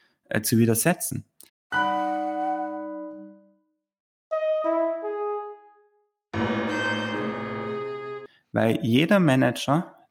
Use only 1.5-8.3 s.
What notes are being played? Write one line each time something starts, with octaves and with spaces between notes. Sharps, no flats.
G3 D#4 D5 F#5 B5 F#6
D#5
E4
G#4
A1 A#2 G#3 B3
A3 D#4 C5 G6
C3 G#4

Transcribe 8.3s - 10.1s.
Weil jeder Manager,